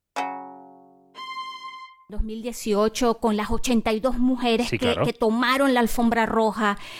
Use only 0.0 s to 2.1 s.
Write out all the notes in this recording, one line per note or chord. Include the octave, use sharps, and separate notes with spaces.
C#3 F#3
C6